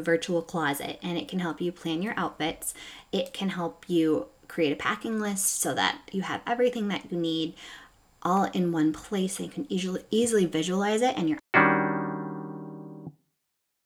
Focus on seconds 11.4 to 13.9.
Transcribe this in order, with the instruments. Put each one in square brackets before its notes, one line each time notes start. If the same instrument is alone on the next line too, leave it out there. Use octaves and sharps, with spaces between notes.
[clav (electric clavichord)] D#3 G3 C#4 D4 F#4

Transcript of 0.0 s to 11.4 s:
virtual closet, and it can help you plan your outfits. It can help you create a packing list so that you have everything that you need all in one place and you can easily easily visualize it and your